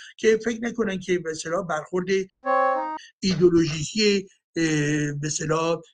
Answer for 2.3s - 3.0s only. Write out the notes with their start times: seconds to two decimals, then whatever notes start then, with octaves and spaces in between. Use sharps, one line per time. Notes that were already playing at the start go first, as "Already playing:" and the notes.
2.45 C4 C#5
2.75 D#4